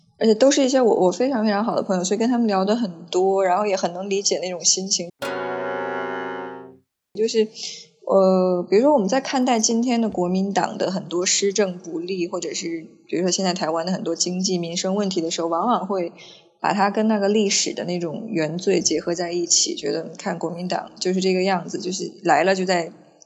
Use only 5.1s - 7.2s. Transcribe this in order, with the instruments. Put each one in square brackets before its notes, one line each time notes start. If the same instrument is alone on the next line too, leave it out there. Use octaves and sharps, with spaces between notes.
[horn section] F#2 C3 [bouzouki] B3 C#4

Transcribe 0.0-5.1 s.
而且都是一些我我非常非常好的朋友，所以跟他们聊的很多，然后也很能理解那种心情。